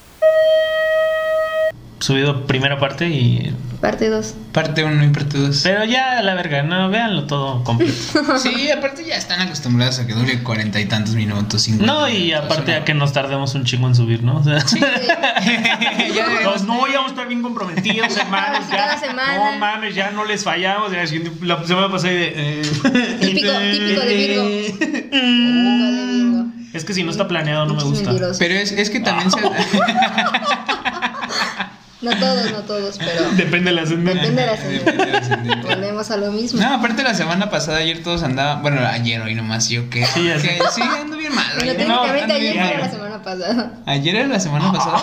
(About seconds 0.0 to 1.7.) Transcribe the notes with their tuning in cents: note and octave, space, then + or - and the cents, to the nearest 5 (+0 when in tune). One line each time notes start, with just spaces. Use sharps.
D#5 +30